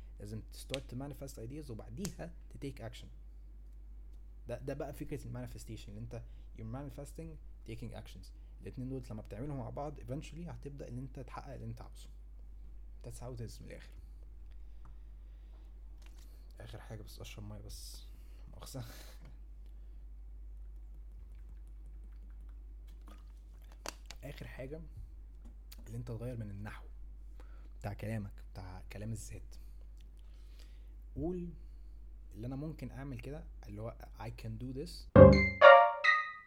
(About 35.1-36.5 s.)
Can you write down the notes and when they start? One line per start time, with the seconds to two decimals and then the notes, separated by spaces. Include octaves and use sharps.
35.16 D2 G2 G3 C#4 C5
35.33 C7
35.61 C#5 D5 F5 A#5 D6
36.04 D#6 A#6 B6